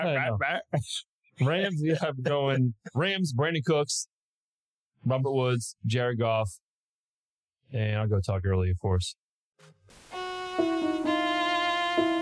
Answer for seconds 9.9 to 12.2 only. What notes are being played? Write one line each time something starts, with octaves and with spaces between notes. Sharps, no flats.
F#4
E4
D#4
D#4 F4
E4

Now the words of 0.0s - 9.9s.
Rams, you have going Rams, Brandin Cooks, Robert Woods, Jared Goff, and I'll go Todd Gurley, of course.